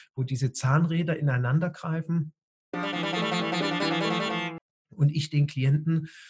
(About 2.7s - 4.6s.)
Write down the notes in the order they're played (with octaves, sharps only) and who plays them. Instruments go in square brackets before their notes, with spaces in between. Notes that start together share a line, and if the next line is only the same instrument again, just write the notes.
[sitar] F3 [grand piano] D4
[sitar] G3
[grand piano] E3 [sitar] F3
[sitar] G3
[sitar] F3 [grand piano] A3
[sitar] G3
F3
[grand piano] E3 [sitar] G3
[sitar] F3
[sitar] G3 [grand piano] D4
[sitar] F3
[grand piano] E3 [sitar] G3
[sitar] F3
[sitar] G3 [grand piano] A3
[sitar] F3
G3
[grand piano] E3 [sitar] F3